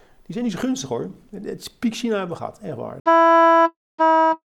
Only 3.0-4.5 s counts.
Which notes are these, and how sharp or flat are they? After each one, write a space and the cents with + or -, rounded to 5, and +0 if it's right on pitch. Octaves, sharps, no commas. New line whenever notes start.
E4 +10
E4 -45